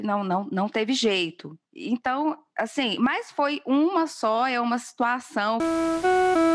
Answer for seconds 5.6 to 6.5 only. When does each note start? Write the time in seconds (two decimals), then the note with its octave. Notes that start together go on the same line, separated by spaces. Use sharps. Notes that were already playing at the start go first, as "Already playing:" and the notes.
Already playing: E4
6.03 F#4
6.35 E4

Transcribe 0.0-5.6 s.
não, não, não teve jeito. Então, assim, mas foi uma só, é uma situação,